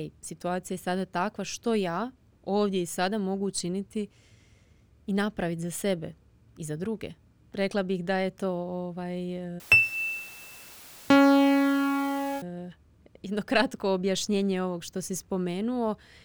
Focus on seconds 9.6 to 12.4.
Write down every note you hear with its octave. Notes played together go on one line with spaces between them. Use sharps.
E7
C#4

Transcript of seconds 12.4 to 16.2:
eh, jedno kratko objašnjenje ovog što si spomenuo